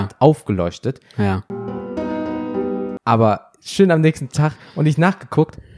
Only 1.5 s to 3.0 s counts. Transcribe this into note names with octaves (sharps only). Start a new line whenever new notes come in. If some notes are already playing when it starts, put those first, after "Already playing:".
Already playing: A#2 G3
B3
D#4
B3
G3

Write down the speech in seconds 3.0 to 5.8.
Aber schön am nächsten Tag und ich nachgeguckt,